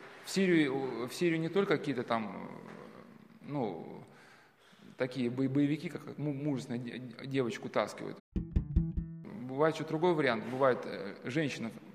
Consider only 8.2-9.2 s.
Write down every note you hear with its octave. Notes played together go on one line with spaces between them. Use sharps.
E3
D3
E3
E3